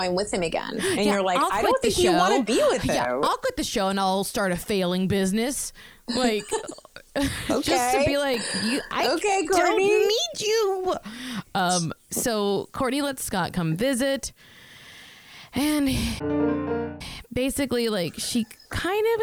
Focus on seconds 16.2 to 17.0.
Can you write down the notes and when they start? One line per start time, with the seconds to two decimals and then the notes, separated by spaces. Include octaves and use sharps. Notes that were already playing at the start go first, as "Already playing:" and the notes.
Already playing: F2 D3
16.30 D4
16.40 A#3
16.48 C4
16.67 A#3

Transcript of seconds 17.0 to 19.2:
basically like she kind of